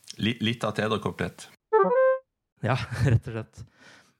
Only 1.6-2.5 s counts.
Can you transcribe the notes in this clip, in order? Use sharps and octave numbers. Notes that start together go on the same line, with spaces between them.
A4
G4
F#3
B4
C5